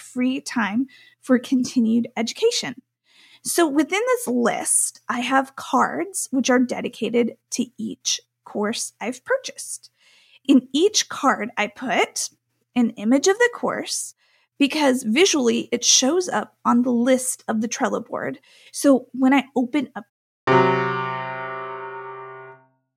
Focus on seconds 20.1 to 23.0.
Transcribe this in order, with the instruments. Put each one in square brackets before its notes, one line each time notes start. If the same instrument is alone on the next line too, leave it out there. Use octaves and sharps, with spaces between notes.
[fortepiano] C3 F#3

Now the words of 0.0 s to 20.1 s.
free time for continued education. So within this list, I have cards which are dedicated to each course I've purchased. In each card, I put an image of the course because visually it shows up on the list of the Trello board. So when I open up